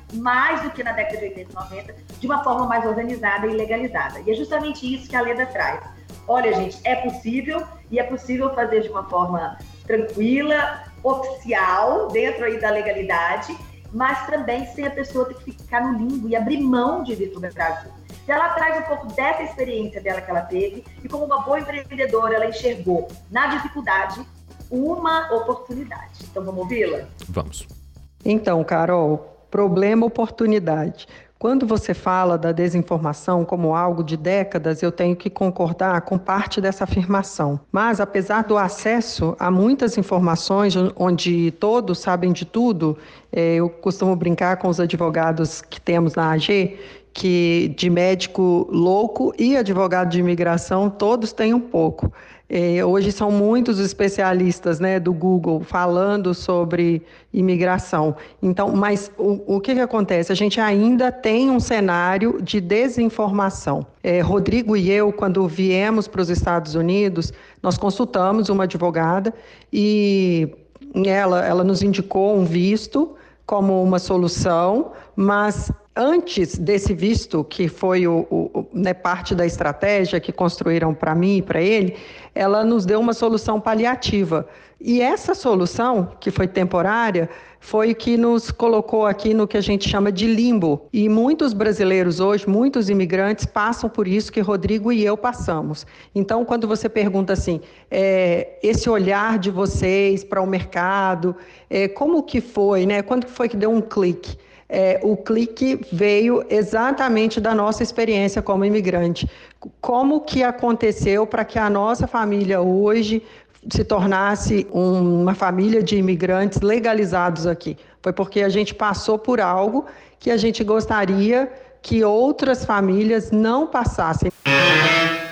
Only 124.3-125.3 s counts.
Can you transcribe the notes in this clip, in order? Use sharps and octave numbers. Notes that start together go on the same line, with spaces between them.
C#3
F3
D#3
E3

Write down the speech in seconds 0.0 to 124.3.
mais do que na década de 80 e 90, de uma forma mais organizada e legalizada. E é justamente isso que a Leda traz. Olha, gente, é possível e é possível fazer de uma forma tranquila, oficial, dentro aí da legalidade, mas também sem a pessoa ter que ficar no limbo e abrir mão de vir para o Brasil. Então, ela traz um pouco dessa experiência dela que ela teve e como uma boa empreendedora, ela enxergou na dificuldade uma oportunidade. Então, vamos ouvi-la? Vamos. Então, Carol, problema oportunidade. Quando você fala da desinformação como algo de décadas, eu tenho que concordar com parte dessa afirmação. Mas, apesar do acesso a muitas informações, onde todos sabem de tudo, é, eu costumo brincar com os advogados que temos na AG que de médico louco e advogado de imigração, todos têm um pouco. É, hoje são muitos especialistas né, do Google falando sobre imigração. Então, mas o, o que, que acontece? A gente ainda tem um cenário de desinformação. É, Rodrigo e eu, quando viemos para os Estados Unidos, nós consultamos uma advogada e ela, ela nos indicou um visto como uma solução, mas antes desse visto, que foi o, o né, parte da estratégia que construíram para mim e para ele, ela nos deu uma solução paliativa. E essa solução, que foi temporária, foi que nos colocou aqui no que a gente chama de limbo. E muitos brasileiros hoje, muitos imigrantes, passam por isso que Rodrigo e eu passamos. Então, quando você pergunta assim, é, esse olhar de vocês para o mercado, é, como que foi, né? Quando foi que deu um clique? É, o clique veio exatamente da nossa experiência como imigrante. Como que aconteceu para que a nossa família hoje se tornasse uma família de imigrantes legalizados aqui? Foi porque a gente passou por algo que a gente gostaria que outras famílias não passassem.